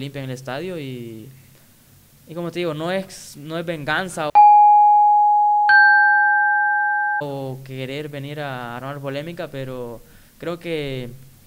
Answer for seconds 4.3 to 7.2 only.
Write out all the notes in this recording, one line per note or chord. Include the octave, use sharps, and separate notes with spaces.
G#5
G6